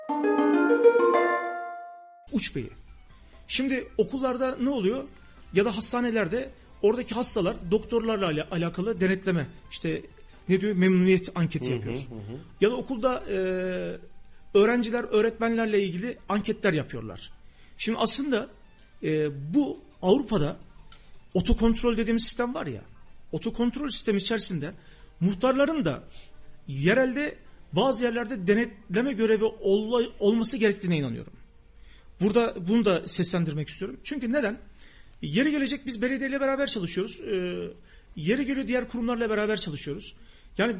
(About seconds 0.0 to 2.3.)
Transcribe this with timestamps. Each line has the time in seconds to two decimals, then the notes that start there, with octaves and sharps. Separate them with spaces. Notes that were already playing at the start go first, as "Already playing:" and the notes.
Already playing: D#5
0.09 D4
0.24 G#4
0.38 D4
0.53 F4
0.69 A#4
0.84 A#4
0.99 F4
1.14 F4 D5 F5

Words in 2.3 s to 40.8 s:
uç beyi. Şimdi okullarda ne oluyor? Ya da hastanelerde oradaki hastalar doktorlarla ala- alakalı denetleme işte ne diyor memnuniyet anketi yapıyor. Ya da okulda e, öğrenciler öğretmenlerle ilgili anketler yapıyorlar. Şimdi aslında e, bu Avrupa'da otokontrol dediğimiz sistem var ya otokontrol sistemi içerisinde muhtarların da yerelde bazı yerlerde denetleme görevi olma- olması gerektiğine inanıyorum. Burada bunu da seslendirmek istiyorum. Çünkü neden? Yeri gelecek biz belediyeyle beraber çalışıyoruz. Ee, yeri geliyor diğer kurumlarla beraber çalışıyoruz. Yani